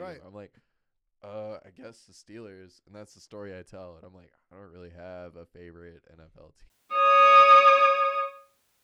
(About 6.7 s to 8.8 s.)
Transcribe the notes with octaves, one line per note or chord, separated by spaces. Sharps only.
C#5 D#6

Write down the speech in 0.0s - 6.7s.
Right. I'm like, uh, I guess the Steelers. And that's the story I tell. And I'm like, I don't really have a favorite NFL